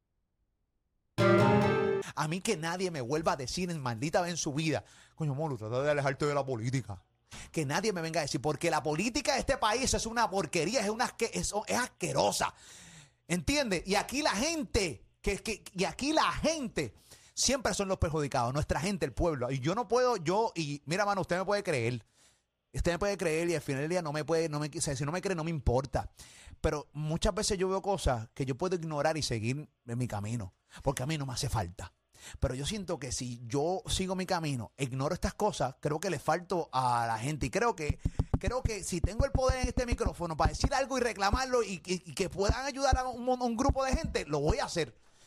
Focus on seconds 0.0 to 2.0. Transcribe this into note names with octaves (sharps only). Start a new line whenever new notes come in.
F3 G3 G4
F#2 C3 G#3
G4 A4